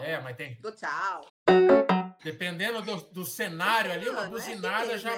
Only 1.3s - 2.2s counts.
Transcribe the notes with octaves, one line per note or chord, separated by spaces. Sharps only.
F#3 F#4
A3 C#4
F#3